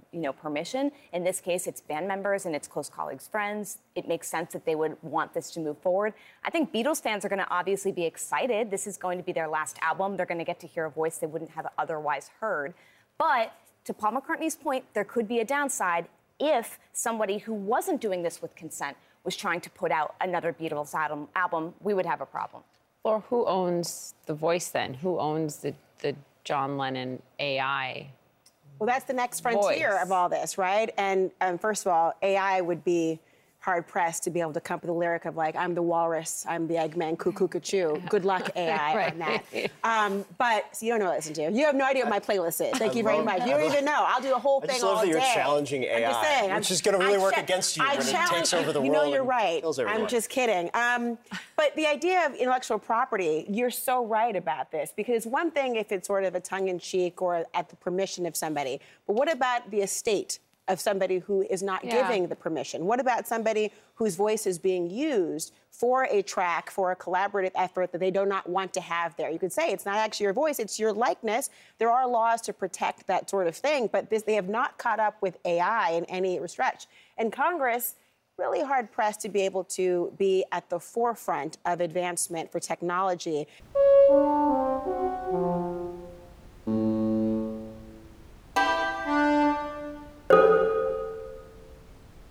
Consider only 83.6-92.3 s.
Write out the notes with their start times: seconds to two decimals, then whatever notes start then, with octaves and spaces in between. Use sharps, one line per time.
83.75 C#5
84.09 D4
84.48 C4
84.87 F#4
85.31 F3
86.67 A2
88.56 E4 G4
89.06 D4
90.30 A4 C5